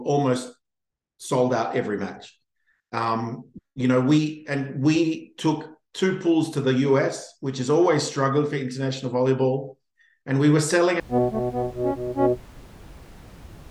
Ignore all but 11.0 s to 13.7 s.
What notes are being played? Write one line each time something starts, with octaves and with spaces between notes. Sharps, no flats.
B2 B3
B2 A3
B2 B3
B2
C#4
B2
B2 C#4